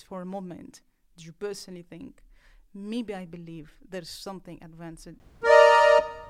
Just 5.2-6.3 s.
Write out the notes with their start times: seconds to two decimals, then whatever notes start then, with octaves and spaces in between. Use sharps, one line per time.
5.43 A#4
5.46 D5
5.49 D#5
5.52 A#5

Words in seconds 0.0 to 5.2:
for a moment, do you personally think maybe I believe there's something advanced